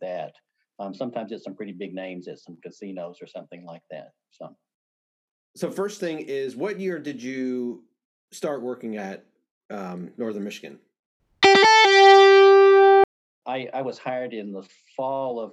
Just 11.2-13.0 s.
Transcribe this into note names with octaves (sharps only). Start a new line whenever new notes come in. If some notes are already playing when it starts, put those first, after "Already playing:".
G4
G4
A4
G4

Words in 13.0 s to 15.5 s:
I, I was hired in the fall of